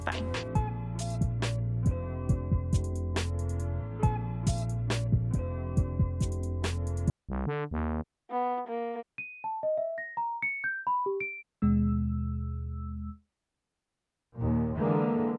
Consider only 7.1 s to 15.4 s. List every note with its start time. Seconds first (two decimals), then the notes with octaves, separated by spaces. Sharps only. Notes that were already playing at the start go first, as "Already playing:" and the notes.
7.29 C2
7.47 D3
7.71 D#2
8.30 B3
8.68 A#3
9.18 D#7
9.44 A5
9.63 D#5
9.78 E5
9.98 A#6
10.17 A#5
10.42 C#7
10.64 G6
10.87 B5
11.06 G4
11.20 D7
11.62 D#2 B2 G#3 E6
14.35 D#2 A#2
14.75 D3 E3 G#3 A#3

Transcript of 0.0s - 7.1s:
Bye.